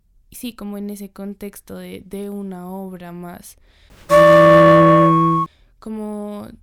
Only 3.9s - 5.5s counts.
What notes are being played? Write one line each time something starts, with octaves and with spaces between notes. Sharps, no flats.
E3 D5 C#6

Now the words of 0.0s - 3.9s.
sí, como en ese contexto de, de una obra más,